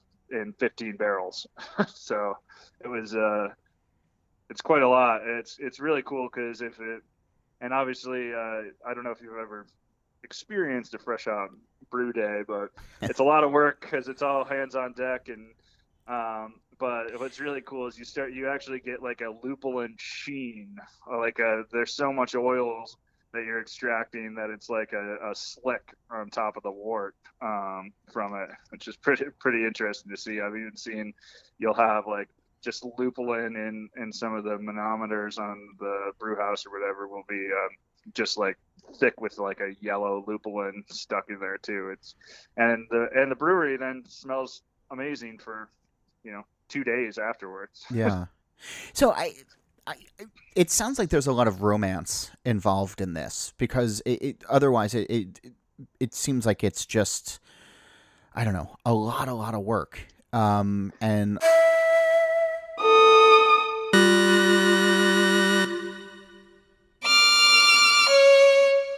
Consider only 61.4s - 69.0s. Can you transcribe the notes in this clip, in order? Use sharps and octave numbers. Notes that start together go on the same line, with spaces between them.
E5
A4 D#6
G3 F4 F#6 A#6
D6 F6
C#5